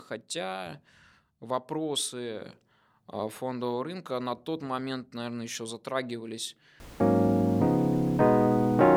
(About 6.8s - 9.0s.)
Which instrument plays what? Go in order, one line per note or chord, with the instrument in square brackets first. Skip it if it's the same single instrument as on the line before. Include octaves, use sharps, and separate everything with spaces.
[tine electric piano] G#2 F#3 A#3 C#4
C#3 F3 B3 D#4
B2 G#3 B3 D#4
D#3 F#3 C#4 F4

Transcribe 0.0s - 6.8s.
хотя вопросы а, фондового рынка на тот момент, наверное, еще затрагивались